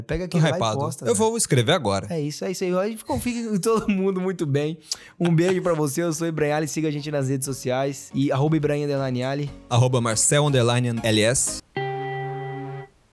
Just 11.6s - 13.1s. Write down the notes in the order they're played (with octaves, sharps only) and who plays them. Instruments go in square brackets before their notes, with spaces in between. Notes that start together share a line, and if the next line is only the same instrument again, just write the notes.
[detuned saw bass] C#3 [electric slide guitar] G4